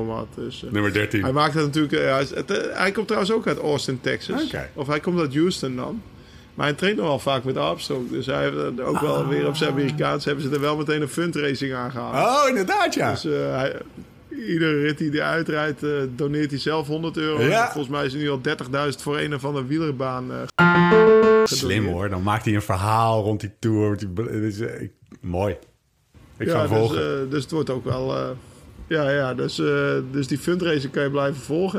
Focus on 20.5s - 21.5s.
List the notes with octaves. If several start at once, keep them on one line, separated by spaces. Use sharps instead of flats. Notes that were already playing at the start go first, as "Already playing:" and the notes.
F3 F6
F3
A3
A3
A3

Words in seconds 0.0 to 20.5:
om had. Dus, eh, Nummer 13. Hij maakt het natuurlijk. eh, hij, het, hij komt trouwens ook uit Austin, Texas. Of hij komt uit Houston dan. Maar hij traint nog wel vaak met Armstrong. Dus hij heeft er ook wel weer op zijn Amerikaans hebben ze er wel meteen een fundraising aan gehaald. Oh, inderdaad, ja. Dus hij, iedere rit die hij uitrijdt, eh, doneert hij zelf 100 euro. Ja. Volgens mij is er nu al 30.000 voor een of andere wielerbaan eh gedoneerd.